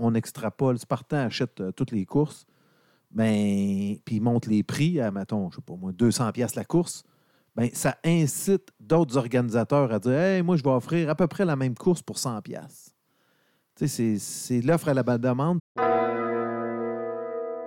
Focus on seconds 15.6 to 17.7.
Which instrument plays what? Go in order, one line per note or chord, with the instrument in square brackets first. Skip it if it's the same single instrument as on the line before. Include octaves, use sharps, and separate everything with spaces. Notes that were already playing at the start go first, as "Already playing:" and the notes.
[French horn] A#2 [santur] B3 E4 [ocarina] A#4
[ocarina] A#4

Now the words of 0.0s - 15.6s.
on- extrapole, Spartan achète toutes les courses, ben, puis monte les prix à, mettons, je sais pas moi, 200 pièces la course, ben, ça incite d'autres organisateurs à dire Hey, moi, je vais offrir à peu près la même course pour 100 pièces. Tu sais, c'est- c'est l'offre à la demande,